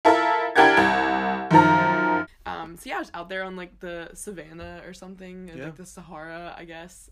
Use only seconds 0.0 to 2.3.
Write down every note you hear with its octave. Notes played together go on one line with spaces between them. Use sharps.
E4 F4 A4 A#4 E5
D4 E4 G4 A#4 F#5 G#6
C2
F#2 D#3 F3 A#5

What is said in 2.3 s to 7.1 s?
um, so yeah, I was out there on like the savannah or something, Yeah. like the Sahara, I guess.